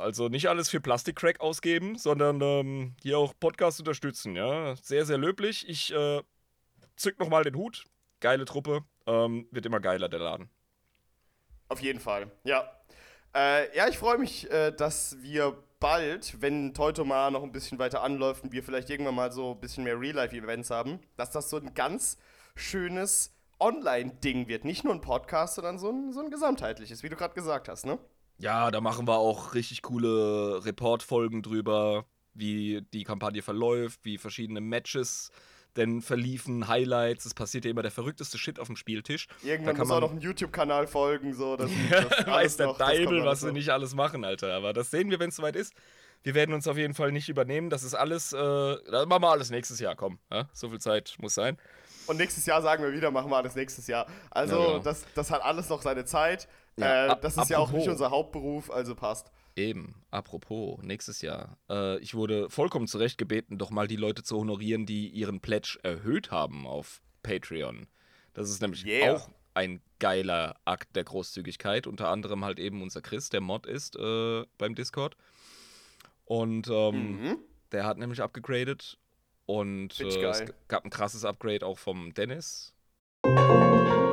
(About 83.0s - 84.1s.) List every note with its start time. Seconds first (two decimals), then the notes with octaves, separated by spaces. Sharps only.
83.24 C3 C5
83.37 C#5
83.49 F3 A#3 F4 A4 C5
83.61 C#5
83.73 A3 C5
83.90 A#4
83.98 C4